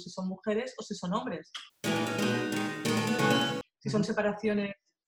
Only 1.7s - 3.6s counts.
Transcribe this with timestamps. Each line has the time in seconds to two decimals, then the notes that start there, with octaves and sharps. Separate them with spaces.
1.84 A2 E3 G#3 E4
1.96 D#4
2.07 C#4
2.18 B2 G#3 D#4
2.52 D#3 G#3
2.85 D#3 G#3 A3
2.97 A3
3.07 B3
3.19 C#3 E3 G#3 A3
3.30 C#4
3.41 C#4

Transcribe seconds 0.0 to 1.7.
si son mujeres o si son hombres,